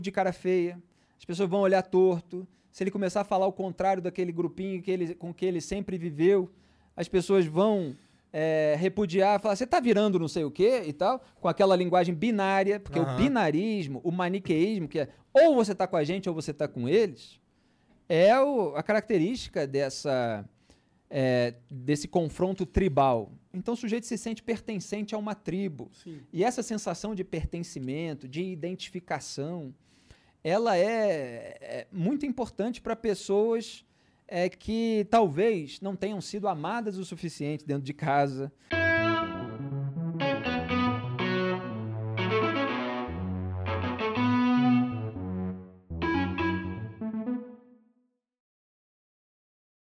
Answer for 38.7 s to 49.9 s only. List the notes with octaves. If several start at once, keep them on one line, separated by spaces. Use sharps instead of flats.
F#2 E4
A2
F#2
F#2
B2
A2
C#3
C#3
E3
E3
C#3 C#4
A2
E2 B3
E2
F#2 B3
A2
B2
B2 F#3
B2
B2
A2
F#3
A3
E4
C#4
B2
E2
F#2
A2
B2
A3
A2 B3
C#3
B2
A2
F#2
E2
E4
F#2 C#4
F#2 E4
F#2
A2
A3
A3
B3